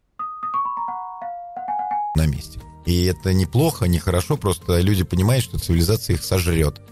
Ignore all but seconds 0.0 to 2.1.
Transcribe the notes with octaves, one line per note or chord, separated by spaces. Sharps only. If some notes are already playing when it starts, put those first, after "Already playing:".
D#6
D#6
C#6
B5
A#5
F#5
F5
F#5
G#5
F#5
G#5